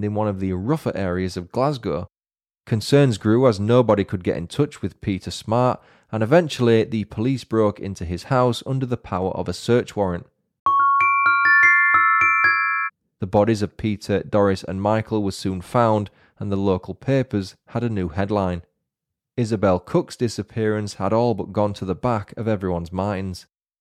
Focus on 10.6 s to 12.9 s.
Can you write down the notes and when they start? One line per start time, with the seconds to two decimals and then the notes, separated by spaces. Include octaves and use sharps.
10.66 C#6
10.80 F6
11.01 D7
11.26 F6
11.45 A6
11.63 C7
11.94 E6
12.21 D7
12.44 G#6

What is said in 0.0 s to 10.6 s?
in one of the rougher areas of Glasgow Concerns grew as nobody could get in touch with Peter Smart, and eventually the police broke into his house under the power of a search warrant.